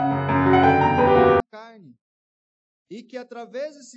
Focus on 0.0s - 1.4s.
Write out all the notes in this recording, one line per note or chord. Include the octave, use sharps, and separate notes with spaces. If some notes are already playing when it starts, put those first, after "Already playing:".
Already playing: C#3 F#5
F#2
F#2
F#3
F#5
D3 G5
E2 A#5
E2 B4
G4
A#3 F#4
G4